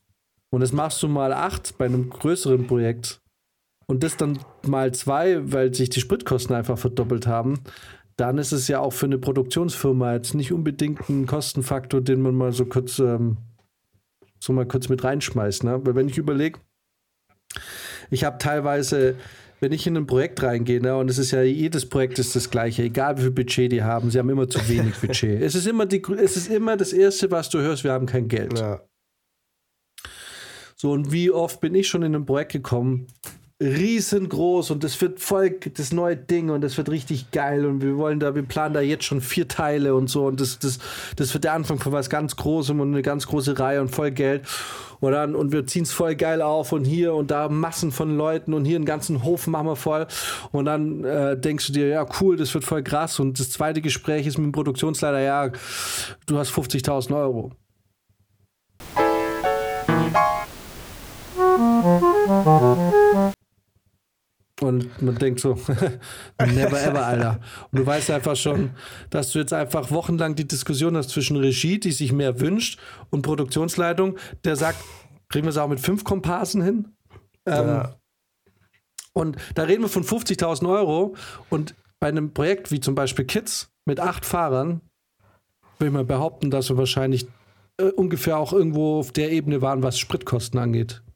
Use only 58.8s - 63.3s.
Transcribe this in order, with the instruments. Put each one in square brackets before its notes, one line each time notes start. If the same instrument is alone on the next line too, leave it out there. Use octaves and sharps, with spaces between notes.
[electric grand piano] E4 A4 C5 D5 G#5 B5
A4 C#5 F#5
A#2 D#3 E3
D#5 F5 G#5 C6 C#6
[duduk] F#4
A#3
F3
F4
G#4
G3
D#3
B2
F3
G#4
G3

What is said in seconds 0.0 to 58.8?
Und das machst du mal acht bei einem größeren Projekt. Und das dann mal zwei, weil sich die Spritkosten einfach verdoppelt haben. Dann ist es ja auch für eine Produktionsfirma jetzt nicht unbedingt ein Kostenfaktor, den man mal so kurz, ähm, so mal kurz mit reinschmeißt. Ne? Weil wenn ich überlege, ich habe teilweise wenn ich in ein Projekt reingehe, ne, und es ist ja jedes Projekt ist das gleiche, egal wie viel Budget die haben, sie haben immer zu wenig Budget. es ist immer die, es ist immer das erste, was du hörst, wir haben kein Geld. Ja. So, und wie oft bin ich schon in ein Projekt gekommen, riesengroß und das wird voll das neue Ding und das wird richtig geil und wir wollen da, wir planen da jetzt schon vier Teile und so und das, das, das wird der Anfang von was ganz Großem und eine ganz große Reihe und voll Geld. Und dann, und wir ziehen es voll geil auf und hier und da Massen von Leuten und hier einen ganzen Hof machen wir voll. Und dann äh, denkst du dir, ja cool, das wird voll krass. Und das zweite Gespräch ist mit dem Produktionsleiter, ja, du hast 50.000 Euro